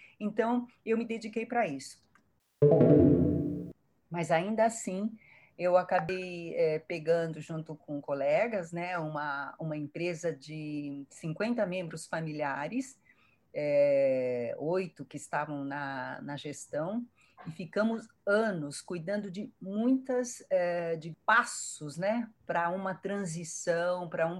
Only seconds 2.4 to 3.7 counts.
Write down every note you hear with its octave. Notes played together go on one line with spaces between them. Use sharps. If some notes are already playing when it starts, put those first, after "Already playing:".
D3
E3
B2
D3
F2